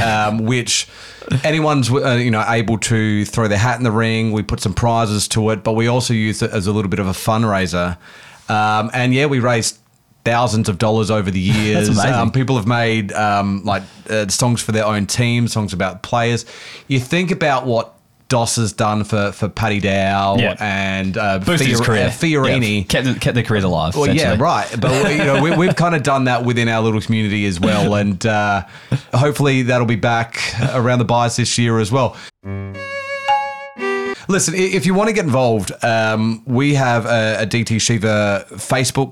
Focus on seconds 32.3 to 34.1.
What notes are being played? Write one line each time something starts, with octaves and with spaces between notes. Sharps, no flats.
G2
C#5
G#5
B3 G4